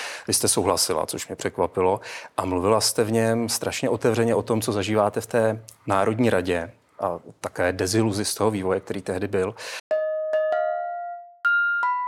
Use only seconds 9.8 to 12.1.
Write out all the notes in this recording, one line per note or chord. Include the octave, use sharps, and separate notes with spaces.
D#5
D#5
F5
F6
B5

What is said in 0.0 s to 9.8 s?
Vy jste souhlasila, což mě překvapilo. A mluvila jste v něm strašně otevřeně o tom, co zažíváte v té Národní radě, a také deziluzi z toho vývoje, který tehdy byl.